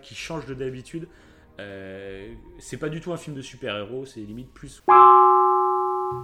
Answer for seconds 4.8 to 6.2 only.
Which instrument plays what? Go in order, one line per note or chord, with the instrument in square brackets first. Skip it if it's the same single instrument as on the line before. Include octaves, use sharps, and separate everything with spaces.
[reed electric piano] F#4 G#5 C6 D6 E6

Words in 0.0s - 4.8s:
qui change de d'habitude. Euh, c'est pas du tout un film de super-héros, c'est limite plus.